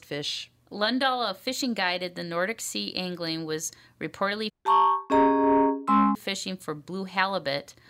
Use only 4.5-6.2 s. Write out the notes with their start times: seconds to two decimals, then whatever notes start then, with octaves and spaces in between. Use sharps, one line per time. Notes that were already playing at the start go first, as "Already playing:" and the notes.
4.65 G4 A5 A#5 C#6
5.10 C#4 G4 G#4 D#5 A#5
5.88 G#3 C#4 C6 E6